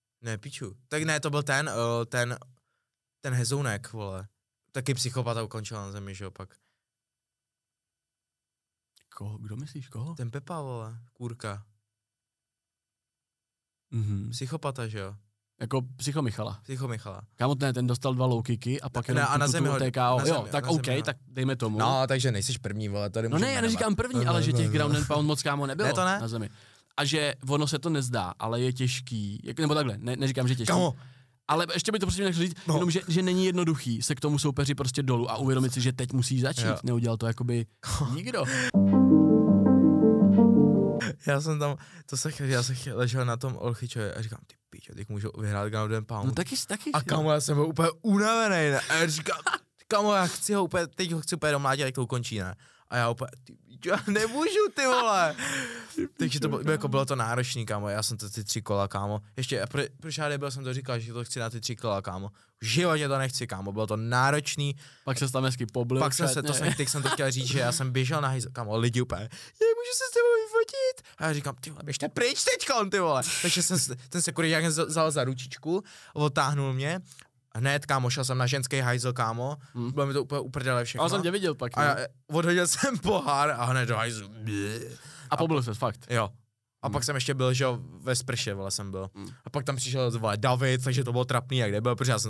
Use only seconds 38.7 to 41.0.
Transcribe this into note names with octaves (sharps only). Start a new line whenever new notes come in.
G2
C4
D#3
A3
G2
C4
D#3
A3
G2
A#3
D3
G3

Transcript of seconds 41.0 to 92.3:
já jsem tam, to se, já jsem ležel na tom Olchyčově a říkám, ty pičo, teď můžu vyhrát ground and pound. No taky, taky. A kamo, já jsem byl úplně unavený, ne? A já říkám, kamo, já chci ho úplně, teď ho chci úplně domlátit, jak to ukončí, ne? A já úplně, ty já nemůžu, ty vole. Takže to bylo, jako bylo to náročný, kámo, já jsem to ty tři kola, kámo. Ještě, pro, proč já nebyl jsem to říkal, že to chci na ty tři kola, kámo. V životě to nechci, kámo, bylo to náročný. Pak se tam hezky poblil. Pak jsem se, to jsem, teď jsem to chtěl říct, že já jsem běžel na hajzl, kámo, lidi úplně, nemůžu se s tebou vyfotit. A já říkám, ty vole, běžte pryč teďkon, ty vole. Takže jsem, ten sekuriták vzal za ručičku, otáhnul mě, hned, kámo, šel jsem na ženský hajzl, kámo, Hmm. bylo mi to úplně uprdele všechno. Ale jsem tě viděl pak. a no. já, odhodil jsem pohár a hned do hajzlu. A poblil se, fakt. Jo. A Hmm. pak jsem ještě byl, že jo, ve sprše, vole, jsem byl. A pak tam přišel, vole, David, takže to bylo trapný, jak nebyl, protože já jsem